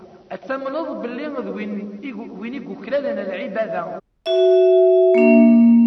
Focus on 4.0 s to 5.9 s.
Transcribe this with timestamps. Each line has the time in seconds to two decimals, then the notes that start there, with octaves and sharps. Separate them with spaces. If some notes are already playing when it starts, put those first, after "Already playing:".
4.26 F#4 E5
5.14 A#3 D4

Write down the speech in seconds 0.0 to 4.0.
أتمنظ باللي وين وين كلالنا العبادة.